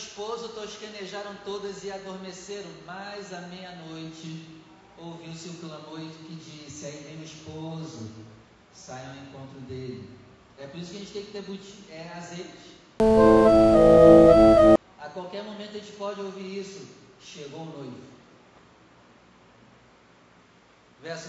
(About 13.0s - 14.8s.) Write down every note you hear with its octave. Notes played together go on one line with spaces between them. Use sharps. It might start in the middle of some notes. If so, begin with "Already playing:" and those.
Already playing: A3
A2 C5
A2 E5
E3 D#5
A2
A2 E5
A2 D#5